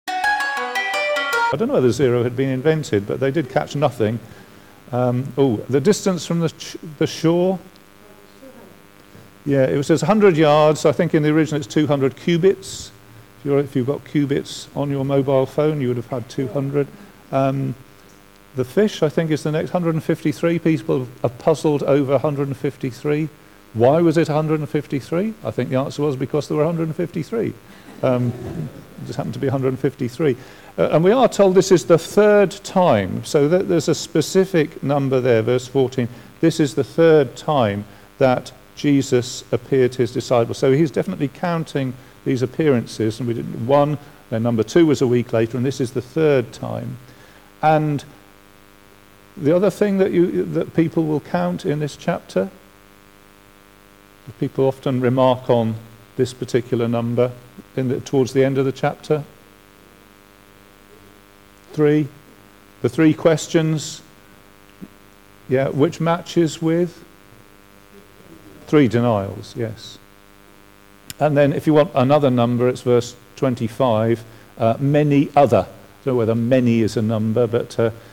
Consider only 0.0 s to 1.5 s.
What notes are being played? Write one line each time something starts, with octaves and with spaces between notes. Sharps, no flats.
F#4
G#5
C#5
B3
G4
D5
C#4
A#4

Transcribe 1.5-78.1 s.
I don't know whether zero had been invented, but they did catch nothing. Um, oh, the distance from the, ch- the shore. Yeah, it was 100 yards. I think in the original it's 200 cubits. If, you you've got cubits on your mobile phone, you would have had 200. Um, the fish, I think, is the next 153. People are puzzled over 153. Why was it 153? I think the answer was because there were 153. Um, it just happened to be 153. Uh, and we are told this is the third time, so that there's a specific number there, verse 14. This is the third time that Jesus appeared to his disciples. So he's definitely counting these appearances, and we did one, then number two was a week later, and this is the third time. And the other thing that, you, that people will count in this chapter, people often remark on this particular number the, towards the end of the chapter. Three. The three questions, yeah, which matches with? Three denials, yes. And then if you want another number, it's verse 25, uh, many other. I don't know whether many is a number, but uh,